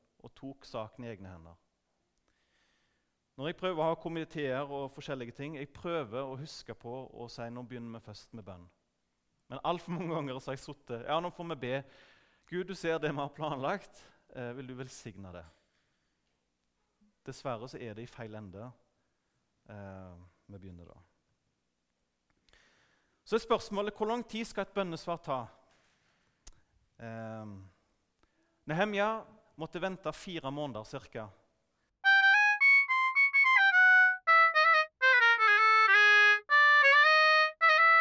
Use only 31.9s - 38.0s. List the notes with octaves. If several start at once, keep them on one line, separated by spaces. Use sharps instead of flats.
G5
G5
G#5
C#6
C6
C#6
C#6
C6
G5
F#5
E5
D#5
E5
D#5
C5
B4
A#4
A4
G#4
A4
G4
G#4
D5
C#5
D5
D#5
E5
D#5
E5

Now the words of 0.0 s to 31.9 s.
og tok saken i egne hender. Når jeg prøver å ha komiteer og forskjellige ting, jeg prøver å huske på å si nå begynner vi først med bønn. Men altfor mange ganger har jeg sittet Ja, nå får vi be. Gud, du ser det vi har planlagt. Eh, vil du velsigne det? Dessverre så er det i feil ende eh, vi begynner da. Så er spørsmålet hvor lang tid skal et bønnesvar ta? Eh, Nehemja måtte vente fire måneder cirka,